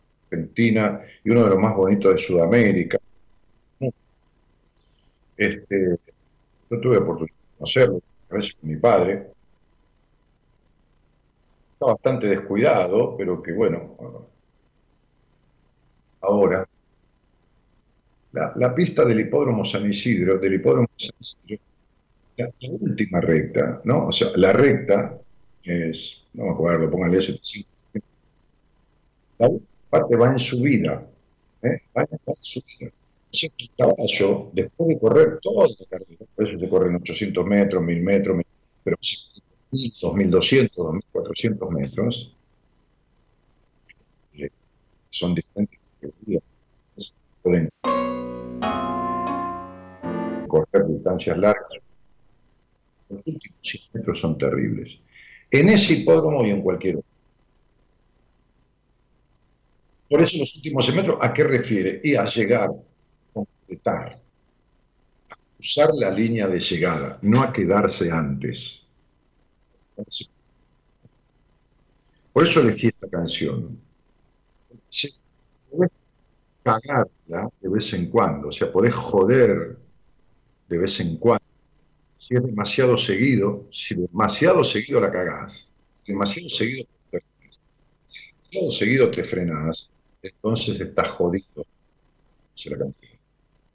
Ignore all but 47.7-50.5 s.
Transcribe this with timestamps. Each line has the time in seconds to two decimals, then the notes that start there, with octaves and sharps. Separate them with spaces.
47.84 B1 B3 C5 C#5
48.62 F#2 C3 F4 F#4 G#4 E5
49.27 C#4
50.03 F2 A2 F3 A#3 D4